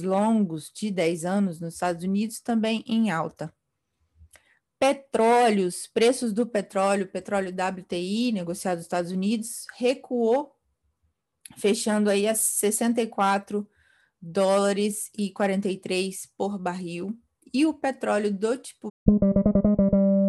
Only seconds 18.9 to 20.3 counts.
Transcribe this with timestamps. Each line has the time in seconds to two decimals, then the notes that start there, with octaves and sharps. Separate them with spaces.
19.08 G#3
19.22 G3
19.36 G3
19.46 G#3
19.55 G3
19.64 G#3
19.79 G3
19.93 G3